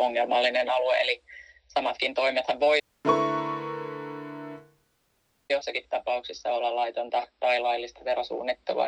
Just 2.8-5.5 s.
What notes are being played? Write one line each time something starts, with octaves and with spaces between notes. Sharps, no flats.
D3 A3 E4 A#4 B4 C#6